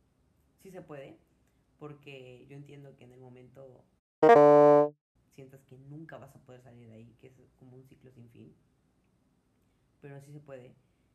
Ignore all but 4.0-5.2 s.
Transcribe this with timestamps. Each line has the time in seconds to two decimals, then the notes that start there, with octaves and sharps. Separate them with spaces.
4.23 D#3
4.29 A#3
4.35 D3